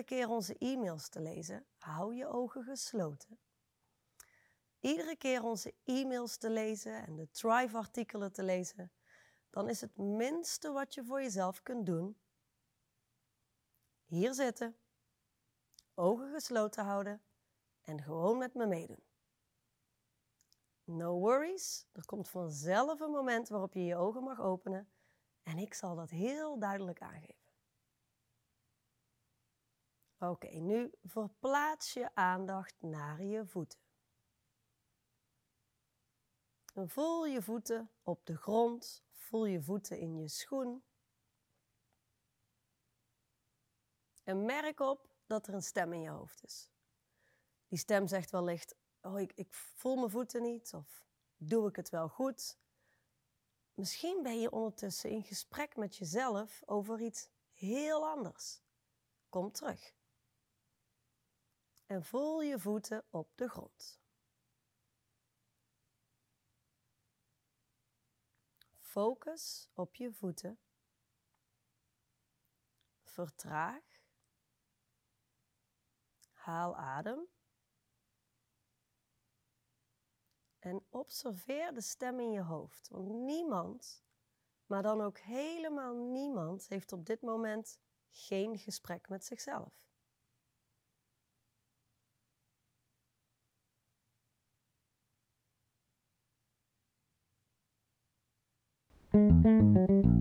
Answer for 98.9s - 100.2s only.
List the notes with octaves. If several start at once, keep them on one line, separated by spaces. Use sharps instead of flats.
G#3
E2
A3
G#2
F#3
G3
A#1